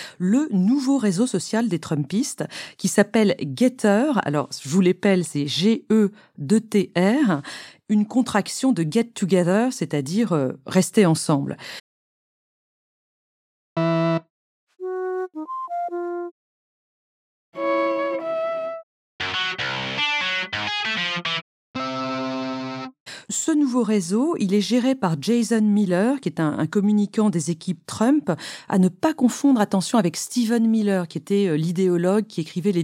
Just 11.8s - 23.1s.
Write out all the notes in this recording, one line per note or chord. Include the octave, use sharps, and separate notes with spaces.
E3
F#4
D#4
C6
F5
F4
E4 C#5
E5
F#2
F#3
C2
D4
F#3
G#2
G#4
A3
F3
E3
C4 E5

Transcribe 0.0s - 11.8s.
le nouveau réseau social des Trumpistes qui s'appelle Getter. Alors, je vous l'appelle, c'est G-E-D-T-R une contraction de get together, c'est-à-dire euh, rester ensemble.